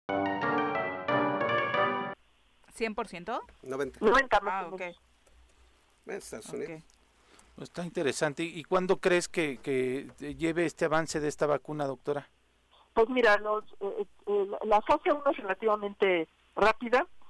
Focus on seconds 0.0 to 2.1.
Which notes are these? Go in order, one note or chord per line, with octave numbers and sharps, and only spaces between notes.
G2 F#5
A#5
D3 A#3 C#4 A#5
G5
F#2 E5
C#3 G3 A#3 D4 D5
A#2 C#5
D5
C#5
G3 B3 D5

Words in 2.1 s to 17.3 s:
¿100%? 90. 90 ah, ok. Estados Unidos. Está interesante. ¿Y cuándo crees que, que lleve este avance de esta vacuna, doctora? Pues mira, los, eh, eh, la fase 1 es relativamente rápida.